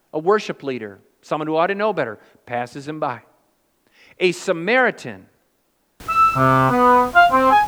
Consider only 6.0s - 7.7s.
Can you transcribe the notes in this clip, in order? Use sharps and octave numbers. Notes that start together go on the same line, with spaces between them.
E6
C3
B3
F5
C4
G#5